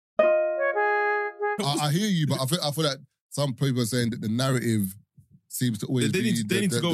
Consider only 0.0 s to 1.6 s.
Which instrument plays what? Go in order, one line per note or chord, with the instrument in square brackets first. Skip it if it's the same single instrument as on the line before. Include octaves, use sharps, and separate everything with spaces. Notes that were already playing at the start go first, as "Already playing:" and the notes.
[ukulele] F4 D#5
[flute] C#5
G#4
G#4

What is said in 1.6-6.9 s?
I, I hear you, but I feel, I feel like some people are saying that the narrative seems to always they, they be need to, they the- need to go.